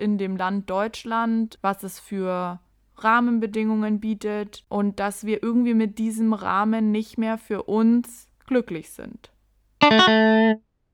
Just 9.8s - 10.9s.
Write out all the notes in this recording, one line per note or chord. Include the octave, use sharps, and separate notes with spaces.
D4
A3
F#4
A3